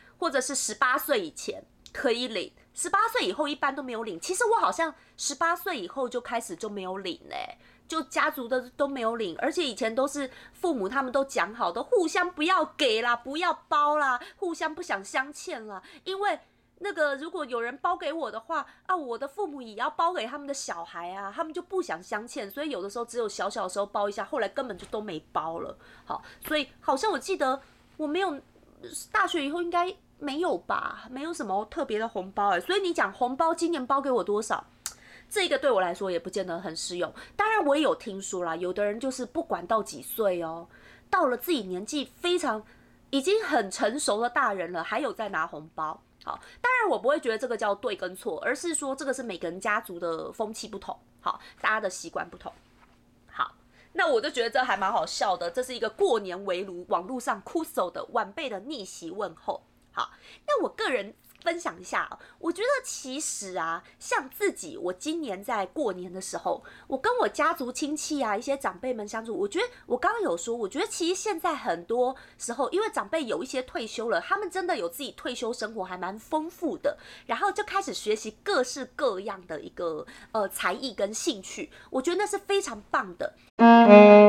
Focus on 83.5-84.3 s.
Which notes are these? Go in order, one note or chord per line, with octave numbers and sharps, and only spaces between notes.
A#3
G#3